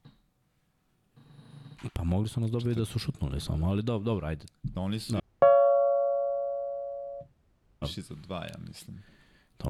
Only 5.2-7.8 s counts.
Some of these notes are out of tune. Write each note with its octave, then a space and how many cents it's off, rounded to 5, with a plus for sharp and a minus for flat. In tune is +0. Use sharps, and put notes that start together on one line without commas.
C#5 +25 F5 -30